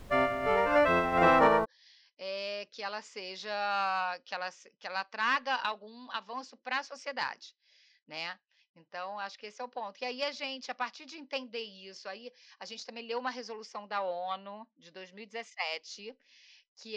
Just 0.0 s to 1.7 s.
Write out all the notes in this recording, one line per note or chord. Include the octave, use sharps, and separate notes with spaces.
C3 D5 F5
C3
G3 A4
A#4
D4 C5
D5
F2 C5 E5
C4
F5
E3 C5 E5
A3 A#4 D5
A#4